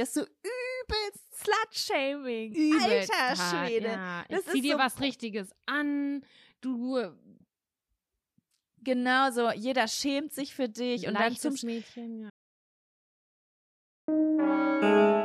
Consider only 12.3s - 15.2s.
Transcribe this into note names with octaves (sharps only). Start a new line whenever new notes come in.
D#4
G3 C#4
G#3 A3